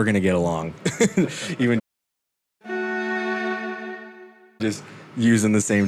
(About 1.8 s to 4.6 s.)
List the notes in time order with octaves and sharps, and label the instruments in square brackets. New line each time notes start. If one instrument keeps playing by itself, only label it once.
[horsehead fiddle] A3 F#4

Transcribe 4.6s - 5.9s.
just using the same